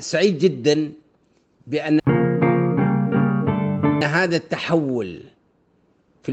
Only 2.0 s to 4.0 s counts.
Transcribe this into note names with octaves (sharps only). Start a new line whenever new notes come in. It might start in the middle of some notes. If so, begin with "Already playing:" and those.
C#3 F3 A#3
C#3 F3 A#3
C#3 G3 A#3
C#3 G3 A#3
G2 D3 A3 D4 A4
D3 A3 D4 A4